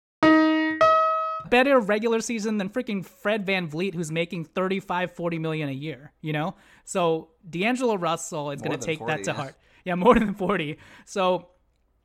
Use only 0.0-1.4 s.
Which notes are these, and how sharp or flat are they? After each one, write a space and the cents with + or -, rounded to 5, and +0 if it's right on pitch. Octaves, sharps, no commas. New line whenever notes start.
D#4 +20
D#5 +45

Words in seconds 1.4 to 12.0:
a better regular season than freaking Fred VanVleet, who's making 35, 40 million a year, you know? So D'Angelo Russell is going to take 40, that to yeah. heart. Yeah, more than 40. So